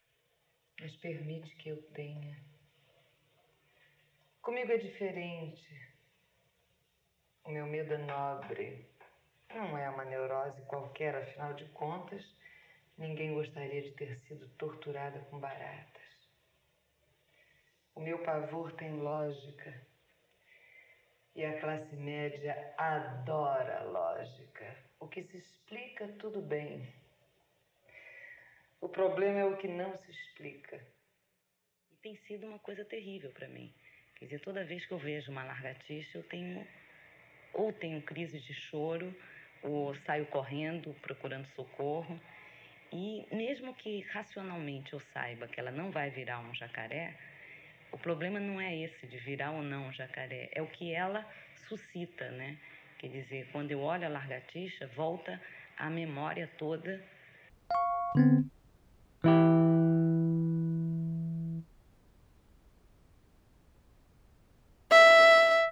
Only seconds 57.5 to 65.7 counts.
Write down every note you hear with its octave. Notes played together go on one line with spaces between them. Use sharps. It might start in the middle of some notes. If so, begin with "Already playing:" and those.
F5 C#6
D3 B3 C4
E3 E4 G4
E5